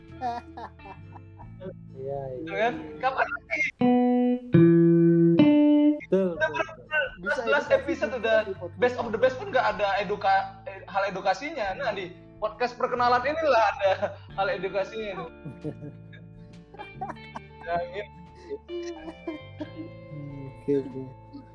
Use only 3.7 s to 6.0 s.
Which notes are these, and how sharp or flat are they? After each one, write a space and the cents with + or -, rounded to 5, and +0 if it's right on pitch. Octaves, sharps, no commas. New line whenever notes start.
B3 +0
E3 +35
D4 +10